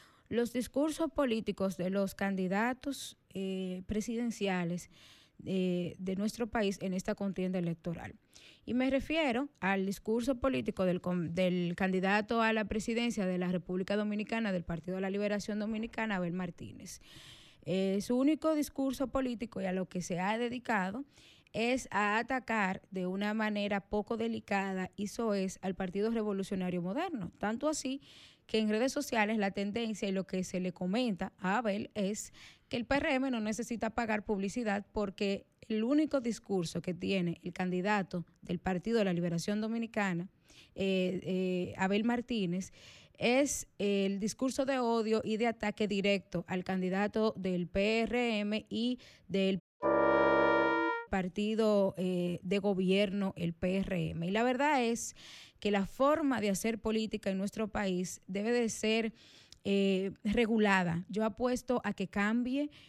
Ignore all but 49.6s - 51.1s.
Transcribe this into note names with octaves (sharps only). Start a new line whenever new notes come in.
C#2 E4 A#4 D5